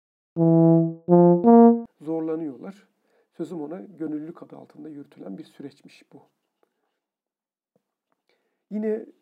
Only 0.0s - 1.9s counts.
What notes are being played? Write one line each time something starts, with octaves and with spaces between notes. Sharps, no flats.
E3
F3
A#3